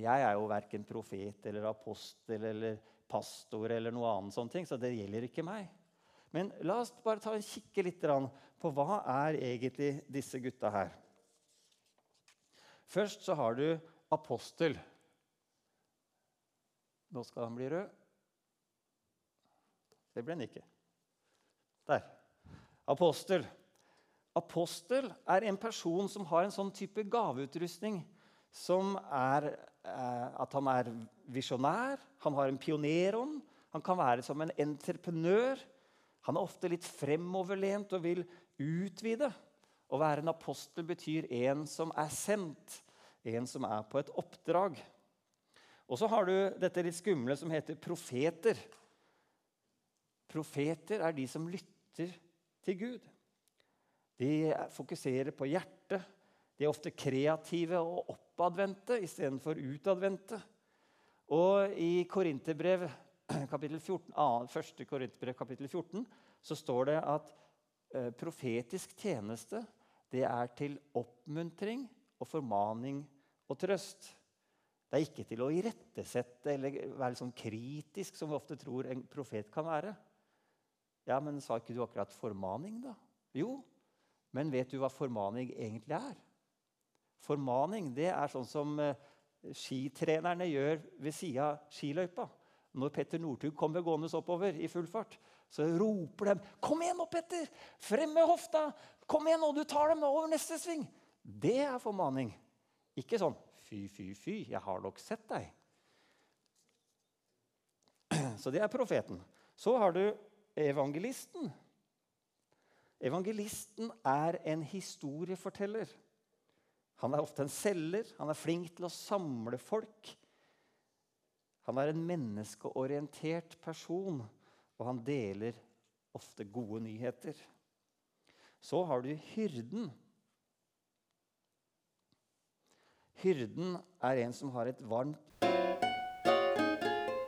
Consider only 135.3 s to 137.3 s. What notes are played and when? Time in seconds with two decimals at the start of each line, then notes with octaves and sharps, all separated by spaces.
135.42 F#3 C4 E4 F4
135.82 F#5
136.25 F4 G4 C#5 D#5 F5 F#5
136.56 D#4 G#4
136.81 F4 G#4
137.08 C5